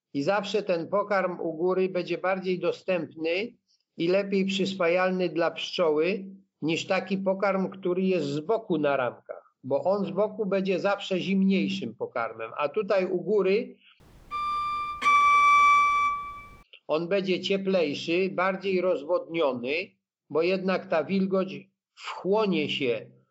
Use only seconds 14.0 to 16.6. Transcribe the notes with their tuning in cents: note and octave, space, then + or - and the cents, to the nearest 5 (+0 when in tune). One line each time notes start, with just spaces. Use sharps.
D6 +15
D6 -25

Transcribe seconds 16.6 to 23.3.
on będzie cieplejszy, bardziej rozwodniony, bo jednak ta wilgoć wchłonie się